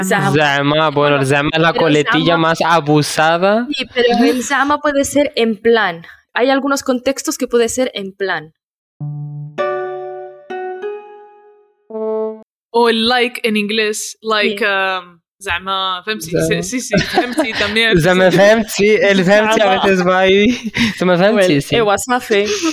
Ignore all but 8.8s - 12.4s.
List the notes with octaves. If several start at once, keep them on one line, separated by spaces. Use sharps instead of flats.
D3
F#4 D5
F#4
G#4
A3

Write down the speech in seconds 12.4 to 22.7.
O el like en inglés, like... Sí. um, Zama, فهمتي Zama. sí, sí, فهمتي también. Zama فهمت sí, el فهمتي a veces va ahí. Zama O فهمت el sí. Ewa Safe.